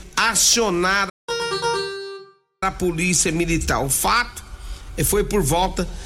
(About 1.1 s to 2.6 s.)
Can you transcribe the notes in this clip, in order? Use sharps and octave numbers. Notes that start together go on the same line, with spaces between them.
A#4
A#4
G4
A#4
G4